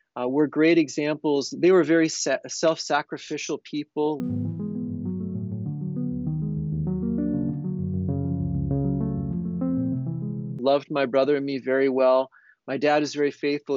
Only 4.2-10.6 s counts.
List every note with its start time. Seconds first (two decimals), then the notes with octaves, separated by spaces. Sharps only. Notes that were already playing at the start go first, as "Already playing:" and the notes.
Already playing: D#3 F#3 B3
4.29 G#2
4.45 E3
4.60 G#3
4.75 B3
4.90 G2
5.05 F#3
5.20 A3
5.35 A2
5.51 A2
5.66 D3
5.81 F#3
5.96 B3
6.12 D2
6.27 D#3
6.42 G#3
6.57 D#2
6.72 D#2
6.87 F#3
7.03 A#3
7.18 D4
7.34 C#3
7.48 D3
7.64 F#3
7.79 F#2
7.94 F#2
8.09 C#3
8.25 F3
8.40 C#2
8.55 C#2
8.70 C#3
8.85 F#3
9.01 A3
9.16 F2
9.31 F3
9.45 A3
9.61 C4
9.77 A#2
9.92 C3
10.07 E3
10.22 G#3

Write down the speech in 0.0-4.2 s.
Uh, were great examples. They were very self-sacrificial people.